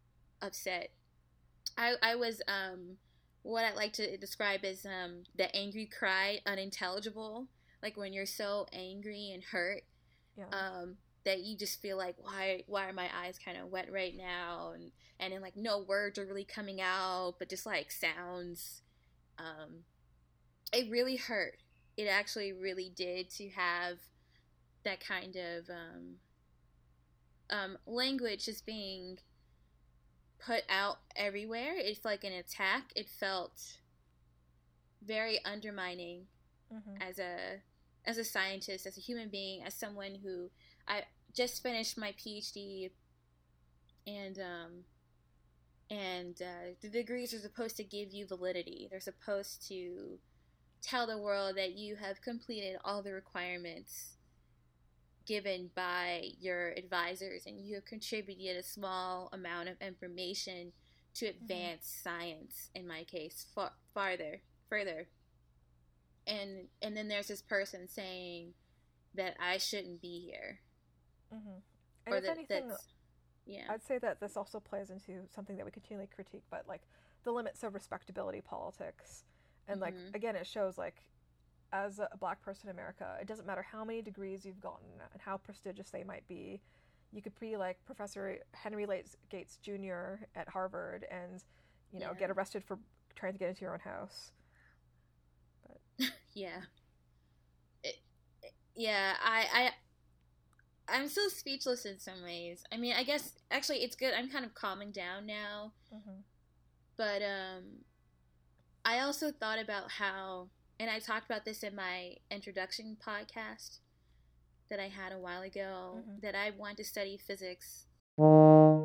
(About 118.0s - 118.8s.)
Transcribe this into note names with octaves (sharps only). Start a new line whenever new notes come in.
D#3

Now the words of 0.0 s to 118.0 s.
upset. I, I was, um, what I like to describe as um, the angry cry, unintelligible. Like when you're so angry and hurt, yeah. um, that you just feel like, why, why are my eyes kind of wet right now? And and then like no words are really coming out, but just like sounds. Um, it really hurt. It actually really did to have that kind of um, um, language just being put out everywhere. It's like an attack. It felt very undermining hmm as a as a scientist, as a human being, as someone who I just finished my PhD, and um, and uh, the degrees are supposed to give you validity. They're supposed to tell the world that you have completed all the requirements given by your advisors, and you have contributed a small amount of information to advance science. In my case, far, farther, further and and then there's this person saying that I shouldn't be here, hmm or And if that anything, that's yeah, I'd say that this also plays into something that we continually critique, but like the limits of respectability politics. And like Mhm. again, it shows like as a black person in America, it doesn't matter how many degrees you've gotten and how prestigious they might be. You could be like Professor Henry Gates Jr. at Harvard and you know Yeah. get arrested for trying to get into your own house. But yeah, it, it- yeah. I I I'm so speechless in some ways. I mean, I guess actually it's good. I'm kind of calming down now, hmm but um, I also thought about how, and I talked about this in my introduction podcast that I had a while ago, Mhm. that I wanted to study physics